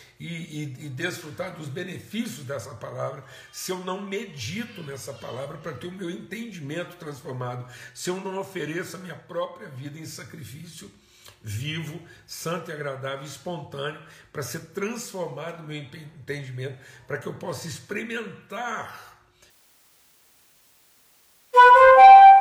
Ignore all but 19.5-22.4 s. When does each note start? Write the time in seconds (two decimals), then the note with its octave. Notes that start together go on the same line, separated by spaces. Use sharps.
21.53 B4
21.74 C5
21.95 G5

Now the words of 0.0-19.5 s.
e, e, e desfrutar dos benefícios dessa palavra, se eu não medito nessa palavra para ter o meu entendimento transformado, se eu não ofereço a minha própria vida em sacrifício vivo, santo e agradável, espontâneo, para ser transformado no meu entendimento, para que eu possa experimentar